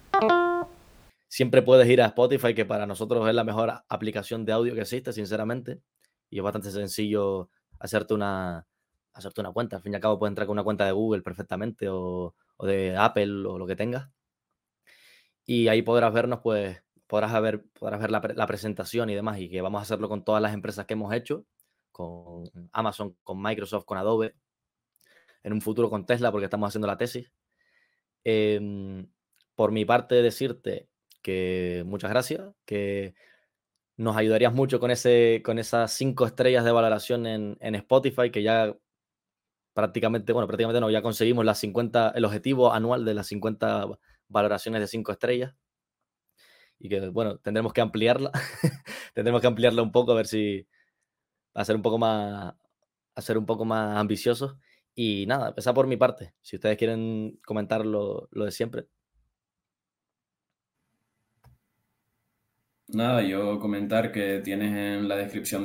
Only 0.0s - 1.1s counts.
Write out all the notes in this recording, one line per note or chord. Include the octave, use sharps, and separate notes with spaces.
G4
A3
F4